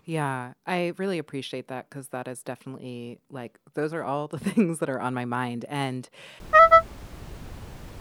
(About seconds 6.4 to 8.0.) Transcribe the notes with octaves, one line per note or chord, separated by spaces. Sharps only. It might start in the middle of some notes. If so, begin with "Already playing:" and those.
D#5
E5
E5